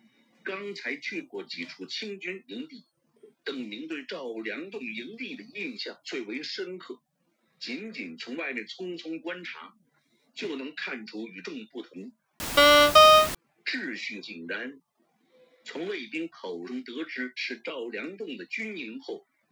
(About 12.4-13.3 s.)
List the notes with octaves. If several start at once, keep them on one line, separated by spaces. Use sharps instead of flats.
D4
D#5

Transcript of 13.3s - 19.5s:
秩序井然。从卫兵口中得知是赵良栋的军营后，